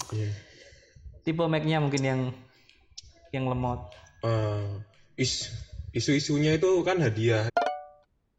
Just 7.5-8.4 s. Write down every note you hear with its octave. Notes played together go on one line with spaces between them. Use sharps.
D5 F5 F#5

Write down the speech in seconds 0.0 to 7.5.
Iya. tipe Mac-nya mungkin yang yang lemot. Eh, is isu-isunya itu kan hadiah.